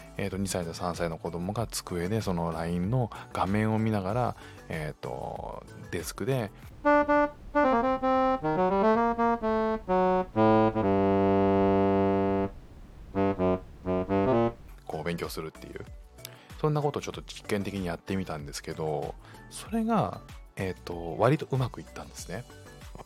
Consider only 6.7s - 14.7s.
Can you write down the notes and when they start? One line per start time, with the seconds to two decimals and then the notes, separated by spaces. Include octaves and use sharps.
6.85 D4
7.08 D4
7.55 D4
7.64 C4
7.72 A#3
7.82 C4
8.02 C4
8.43 D#3
8.56 F#3
8.69 G3
8.82 A3
8.95 A#3
9.18 A#3
9.42 A3
9.88 F#3
10.35 A2
10.74 A2
10.81 G2
13.15 G2
13.38 F#2
13.85 F#2
14.09 G2
14.25 C3
14.31 A#2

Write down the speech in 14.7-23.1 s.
こう勉強するっていう。そんなことをちょっと実験的にやってみたんですけどそれが、えー、と割とうまくいったんですね、